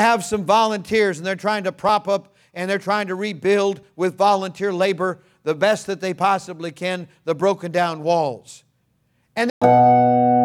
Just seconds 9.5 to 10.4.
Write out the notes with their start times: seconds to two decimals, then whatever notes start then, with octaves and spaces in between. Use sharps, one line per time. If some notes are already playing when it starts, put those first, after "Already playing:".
9.61 B2 F#5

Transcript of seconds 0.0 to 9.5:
have some volunteers, and they're trying to prop up and they're trying to rebuild with volunteer labor the best that they possibly can the broken down walls. And